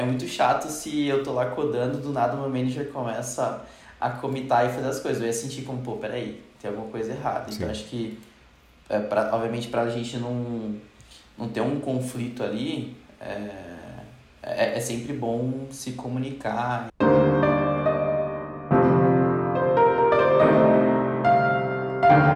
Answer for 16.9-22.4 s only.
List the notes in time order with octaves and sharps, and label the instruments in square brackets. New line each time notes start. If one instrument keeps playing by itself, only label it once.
[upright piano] D#2 D3 G3 A#3 C5
D5
D#5
G1 F2 C3 F3 C4
C5
A#4
A#4
D5
C5
C2 C3 D#3 A3 C4 D#5
F5
F5
F1 D#2 D3 G5